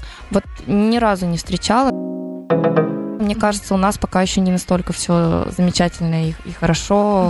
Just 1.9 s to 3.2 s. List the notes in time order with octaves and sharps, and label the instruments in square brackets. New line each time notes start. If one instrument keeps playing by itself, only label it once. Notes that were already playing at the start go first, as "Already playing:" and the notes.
Already playing: [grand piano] F#3 C4 D#4
[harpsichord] E3 [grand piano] G#3 C#4 E4 G#4 C5
[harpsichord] E3
D#3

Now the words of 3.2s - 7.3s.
Мне кажется, у нас пока еще не настолько все замечательно и, и хорошо mm-hmm.